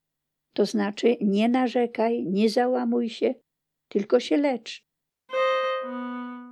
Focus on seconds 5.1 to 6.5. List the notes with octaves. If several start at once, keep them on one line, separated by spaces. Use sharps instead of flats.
C5 D#5
B3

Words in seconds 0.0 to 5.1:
To znaczy, nie narzekaj, nie załamuj się, tylko się lecz